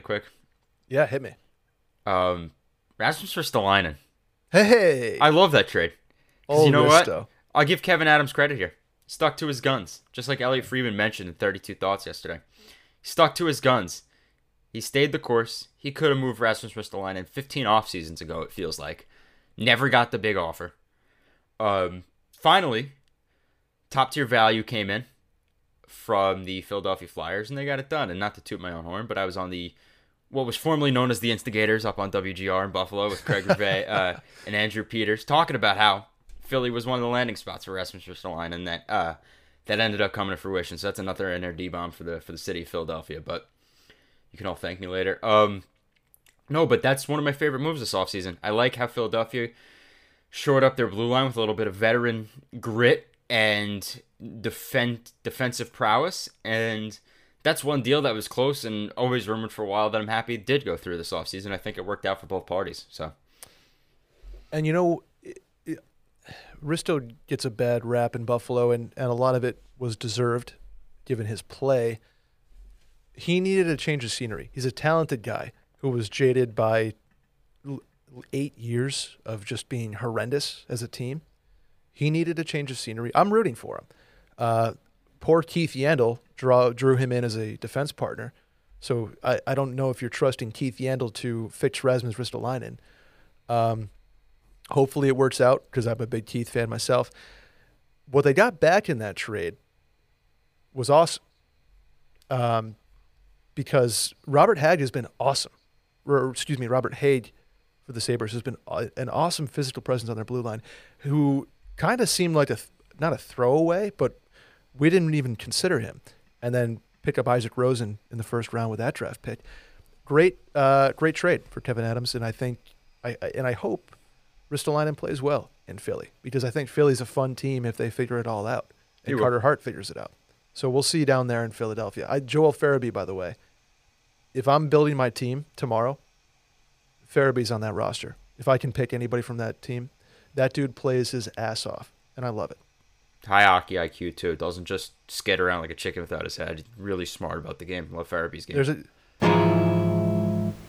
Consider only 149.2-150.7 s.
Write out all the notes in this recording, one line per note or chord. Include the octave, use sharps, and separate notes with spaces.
G#2 E3 F3 G#3 D#4 E4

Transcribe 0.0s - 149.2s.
quick. Yeah, hit me. Um, Rasmus Ristolainen. Hey, I love that trade. oh, you know what? I'll give Kevyn Adams credit here. Stuck to his guns, just like Elliotte Friedman mentioned in 32 Thoughts yesterday. He stuck to his guns. He stayed the course. He could have moved Rasmus Ristolainen 15 off seasons ago. It feels like. Never got the big offer. Um, finally, top tier value came in from the Philadelphia Flyers, and they got it done. And not to toot my own horn, but I was on the what was formerly known as the Instigators up on WGR in Buffalo with Craig Rivet uh, and Andrew Peters talking about how Philly was one of the landing spots for Rasmus Ristolainen, and that uh, that ended up coming to fruition. So that's another NRD bomb for the for the city of Philadelphia. But you can all thank me later. Um, no, but that's one of my favorite moves this offseason. I like how Philadelphia shored up their blue line with a little bit of veteran grit and defend defensive prowess, and that's one deal that was close and always rumored for a while that I'm happy did go through this offseason. I think it worked out for both parties. So, And you know, it, it, Risto gets a bad rap in Buffalo, and, and a lot of it was deserved given his play. He needed a change of scenery. He's a talented guy who was jaded by eight years of just being horrendous as a team. He needed a change of scenery. I'm rooting for him. Uh, poor Keith Yandle draw, drew him in as a defense partner. So I, I don't know if you're trusting Keith Yandle to fix Rasmus Ristolainen. Um, hopefully it works out because I'm a big Keith fan myself. What they got back in that trade was awesome. Um, because Robert Hagg has been awesome. Or, excuse me, Robert Haig for the Sabres has been an awesome physical presence on their blue line who kind of seemed like a, not a throwaway, but we didn't even consider him. And then pick up Isak Rosen in the first round with that draft pick. Great, uh, great trade for Kevyn Adams, and I think, I, I and I hope Ristolainen plays well in Philly because I think Philly's a fun team if they figure it all out, and. Carter Hart figures it out. So we'll see down there in Philadelphia. I, Joel Farabee, by the way, if I'm building my team tomorrow, Farabee's on that roster. If I can pick anybody from that team, that dude plays his ass off, and I love it. High hockey IQ too. Doesn't just skid around like a chicken without his head. Really smart about the game. Love Farabee's game. There's a